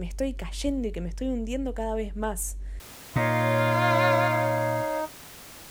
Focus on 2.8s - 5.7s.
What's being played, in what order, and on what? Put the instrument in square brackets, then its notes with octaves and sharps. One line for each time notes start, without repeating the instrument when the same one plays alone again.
[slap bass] A#2 [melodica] D#4 [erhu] F4 [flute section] C#5 F5